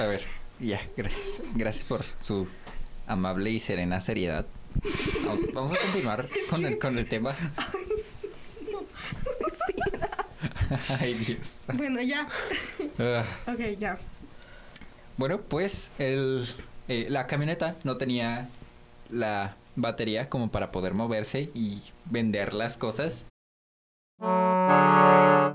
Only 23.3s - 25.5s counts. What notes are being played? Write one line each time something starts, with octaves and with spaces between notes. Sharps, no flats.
F#3 A3
D3 G#4 C#5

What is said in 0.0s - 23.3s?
A ver, ya, gracias. Gracias por su amable y serena seriedad. Vamos, a continuar con, el, con el tema. Ay, Dios. Bueno, ya. Ah. ok, ya. Bueno, pues el, eh, la camioneta no tenía la batería como para poder moverse y vender las cosas.